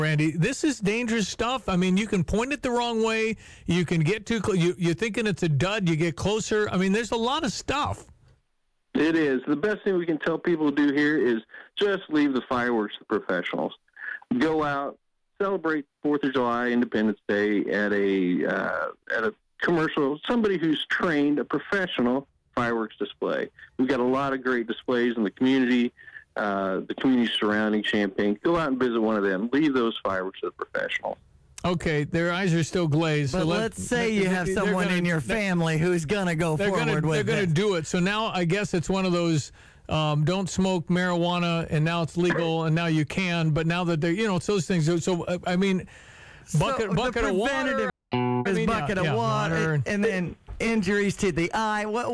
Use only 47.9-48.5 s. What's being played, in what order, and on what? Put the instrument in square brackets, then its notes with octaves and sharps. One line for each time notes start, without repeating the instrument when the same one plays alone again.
[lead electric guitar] B2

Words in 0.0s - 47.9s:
Randy, this is dangerous stuff. I mean, you can point it the wrong way. You can get too close. You, you're thinking it's a dud. You get closer. I mean, there's a lot of stuff. It is. The best thing we can tell people to do here is just leave the fireworks to professionals. Go out, celebrate Fourth of July, Independence Day at a uh, at a commercial. Somebody who's trained, a professional fireworks display. We've got a lot of great displays in the community, uh, the community surrounding Champaign. Go out and visit one of them. Leave those fireworks to the professionals. Okay, their eyes are still glazed. But so let, us say you have someone gonna, in your family who's going to go forward gonna, with They're going to do it. So now I guess it's one of those um, don't smoke marijuana, and now it's legal, and now you can. But now that they're, you know, it's those things. So, so uh, I mean, bucket, so bucket of water.